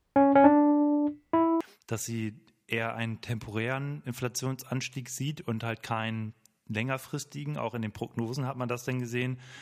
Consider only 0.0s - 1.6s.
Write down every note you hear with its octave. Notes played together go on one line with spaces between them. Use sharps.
C#4
C#4
D4
E4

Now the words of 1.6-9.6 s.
dass sie eher einen temporären Inflationsanstieg sieht und halt keinen längerfristigen, auch in den Prognosen hat man das denn gesehen,